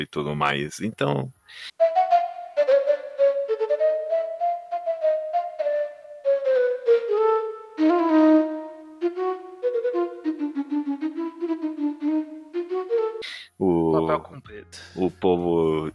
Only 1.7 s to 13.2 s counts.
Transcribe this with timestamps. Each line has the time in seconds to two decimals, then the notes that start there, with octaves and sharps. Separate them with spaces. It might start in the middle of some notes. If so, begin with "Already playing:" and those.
1.80 E5
1.96 F#5
2.11 F5
2.57 D5
2.68 C5
2.72 C#5
2.87 D5
3.18 C#5
3.49 A4
3.59 A4
3.69 D5
3.79 D#5
4.10 E5
4.40 F5
4.71 F5
4.86 E5
5.02 D#5
5.33 F5
5.59 D#5
5.63 D5
6.25 C#5
6.45 C5
6.56 B4
6.87 A#4
7.08 G#4
7.18 A4
7.78 D#4
7.90 F4
7.99 E4
8.09 D#4
9.01 F4
9.16 F#4
9.63 B4
9.74 A#4
9.83 B4
9.93 F4
10.24 D#4
10.39 D4
10.55 C#4
10.70 D4
10.86 C#4
11.01 D#4
11.16 E4
11.41 F4
11.47 E4
11.62 D#4
11.78 D4
12.01 D4
12.08 D#4
12.54 F4
12.70 F#4
12.90 A#4
12.98 A4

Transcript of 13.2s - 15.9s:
o, o povo